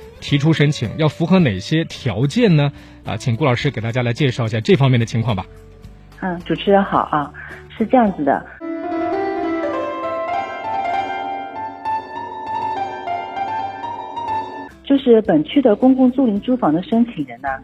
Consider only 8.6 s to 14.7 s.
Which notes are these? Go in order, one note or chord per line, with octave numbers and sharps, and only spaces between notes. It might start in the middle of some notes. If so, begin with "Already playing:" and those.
Already playing: D4 E4
F4
E4
F4
G4
F4
E4
D5
C5
E5
F5
G5
A5
G5
F5
G5
A5
A5
A#5
A5
A#5
A5
G5
F5
G5
A5
G5
A#5
A#5
A5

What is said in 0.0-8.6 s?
提出申请要符合哪些条件呢？啊，请顾老师给大家来介绍一下这方面的情况吧。嗯，主持人好啊，是这样子的，